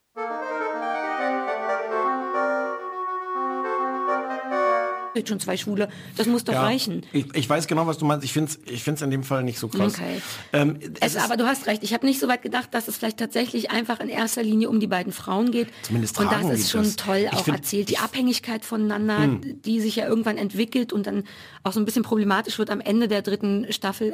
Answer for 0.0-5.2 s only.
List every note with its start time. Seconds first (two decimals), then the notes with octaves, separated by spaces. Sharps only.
0.16 A#3 A4
0.30 D#4
0.41 D#4 C5
0.50 A#4
0.59 D#4 A4
0.74 A#3
0.82 G5
0.89 D#4 F#5
1.03 G4 D#5
1.18 C4 D5 F#5
1.32 G4
1.47 A3 D5 F#5
1.61 G4
1.68 A#4 D5
1.76 A3
1.90 F#4 A4 C5
2.04 C4
2.20 F#4
2.33 C4 A#4 D5
2.48 C4
2.63 F#4
2.77 F#4
2.91 F#4
3.06 F#4
3.20 F#4
3.35 C4
3.49 F#4
3.64 F#4 A4 C5
3.79 C4
3.92 F#4
4.07 C4 A#4 D5
4.22 C4
4.29 C5 D#5
4.37 C4
4.50 F#4 D5 F#5
4.65 A#3
4.81 F#4
4.95 F#4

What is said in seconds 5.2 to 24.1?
jetzt schon zwei Schwule, das muss doch ja, reichen. Ich, ich weiß genau, was du meinst. Ich finde es ich find's in dem Fall nicht so krass. Okay. Ähm, es Es, aber du hast recht, ich habe nicht so weit gedacht, dass es vielleicht tatsächlich einfach in erster Linie um die beiden Frauen geht. Zumindest Und das ist schon das. toll auch find- erzählt. Die Hm. Abhängigkeit voneinander, die sich ja irgendwann entwickelt und dann auch so ein bisschen problematisch wird am Ende der dritten Staffel.